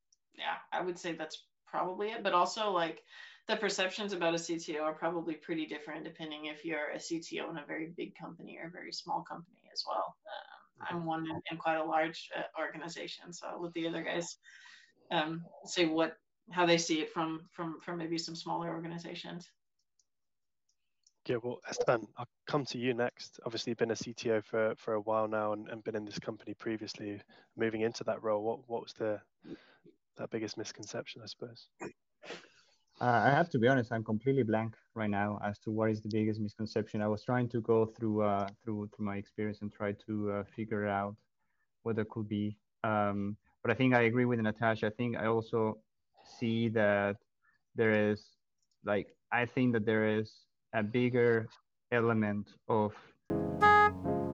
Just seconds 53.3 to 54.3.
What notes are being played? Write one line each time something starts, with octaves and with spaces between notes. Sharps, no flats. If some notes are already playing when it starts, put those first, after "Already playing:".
Already playing: F2 C#3 E3 G#3 C4
F#2 G#4
C#3 F3 G#3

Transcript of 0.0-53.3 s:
yeah I would say that's probably it. But also like the perceptions about a CTO are probably pretty different depending if you're a CTO in a very big company or a very small company as well. Um, I'm one in, in quite a large uh, organization. So I'll let the other guys um, say what how they see it from from from maybe some smaller organizations. Yeah, well, Esteban, I'll come to you next. Obviously, you've been a CTO for, for a while now and, and been in this company previously. Moving into that role, what what was the that biggest misconception, I suppose? Uh, I have to be honest, I'm completely blank right now as to what is the biggest misconception. I was trying to go through uh, through through my experience and try to uh, figure out what there could be. Um, but I think I agree with Na'Tosha. I think I also see that there is like I think that there is a bigger element of